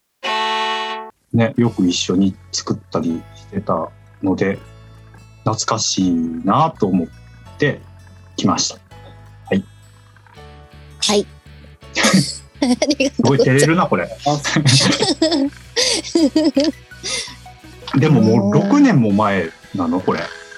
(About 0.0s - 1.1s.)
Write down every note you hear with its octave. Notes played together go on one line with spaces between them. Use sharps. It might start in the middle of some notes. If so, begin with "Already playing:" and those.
A3 F#4